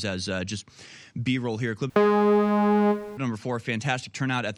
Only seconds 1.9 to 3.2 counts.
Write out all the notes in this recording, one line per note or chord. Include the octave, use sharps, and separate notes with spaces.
G#3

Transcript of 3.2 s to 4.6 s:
number four fantastic turnout at